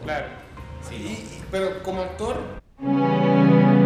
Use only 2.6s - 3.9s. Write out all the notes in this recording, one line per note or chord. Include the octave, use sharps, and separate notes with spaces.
C#3 E3 G3 B3 C#4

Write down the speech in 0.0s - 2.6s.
Claro. Sí, y- pero como actor,